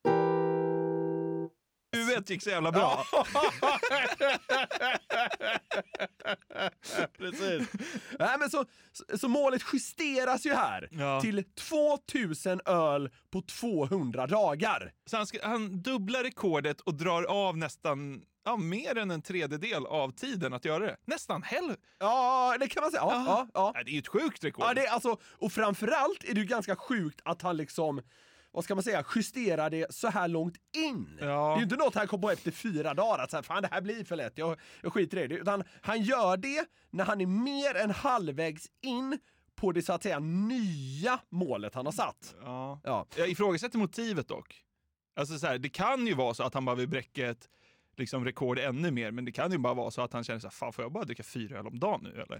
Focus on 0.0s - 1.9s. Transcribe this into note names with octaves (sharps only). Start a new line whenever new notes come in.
E3 G4 A#4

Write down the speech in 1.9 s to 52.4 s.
Q1 gick så jävla bra. Precis. Nej, men så, så, målet justeras ju här Ja. till 2000 öl på 200 dagar. Så han, ska, han dubblar rekordet och drar av nästan ja, mer än en tredjedel av tiden att göra det. Nästan hälften. Ja, det kan man säga. Ja, ja, ja. Ja, det är ju ett sjukt rekord. ja det är alltså, och framförallt är det ju ganska sjukt att han liksom vad ska man säga, justerar det så här långt in. Ja. Det är ju inte något han kom på efter fyra dagar, att så här, fan det här blir för lätt, jag, jag skiter i det. Utan han gör det när han är mer än halvvägs in på det så att säga nya målet han har satt. Ja. Ja. Jag ifrågasätter motivet dock. Alltså så här, det kan ju vara så att han bara vill bräcka ett liksom, rekord ännu mer, men det kan ju bara vara så att han känner så här, fan får jag bara dricka fyra öl om dagen nu eller?